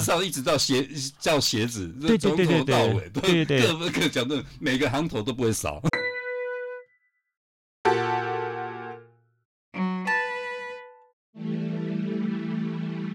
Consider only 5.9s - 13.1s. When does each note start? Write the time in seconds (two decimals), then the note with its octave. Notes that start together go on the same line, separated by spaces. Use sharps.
5.93 B4 B6
7.85 A#2 F#4 G4 A4
9.74 F#3
10.07 B4 A5
11.33 E3 G3 A3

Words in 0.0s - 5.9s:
上一直到鞋叫鞋子，对对对对对对对，各各讲的每个行头都不会少。